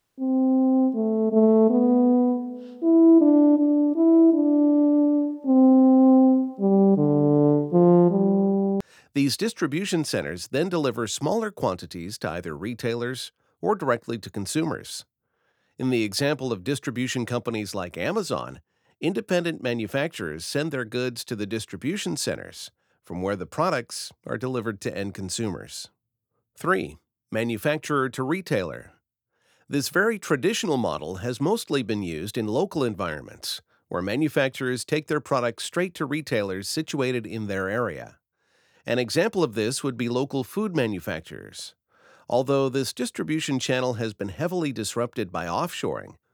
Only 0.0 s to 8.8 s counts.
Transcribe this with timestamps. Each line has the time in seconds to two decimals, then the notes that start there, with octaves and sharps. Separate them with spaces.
0.20 C4
0.94 A3
1.33 A3
1.70 B3
2.83 E4
3.21 D4
3.58 D4
3.96 E4
4.33 D4
5.47 C4
6.60 G3
6.98 D3
7.73 F3
8.11 G3